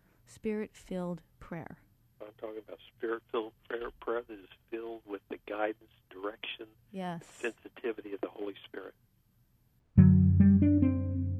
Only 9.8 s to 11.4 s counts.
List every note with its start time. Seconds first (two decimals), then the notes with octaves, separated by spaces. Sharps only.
9.97 F#2 D3 F#3
10.40 G3
10.62 D4
10.82 C4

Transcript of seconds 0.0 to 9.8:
spirit-filled prayer. I'm talking about spirit filled prayer, prayer that is filled with the guidance, direction, Yes. sensitivity of the Holy Spirit.